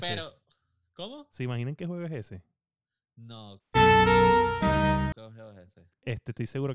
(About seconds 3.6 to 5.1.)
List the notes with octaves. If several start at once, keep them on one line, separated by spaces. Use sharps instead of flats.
B1 F#2 B2 A4
A#4
C#2 G3 D#4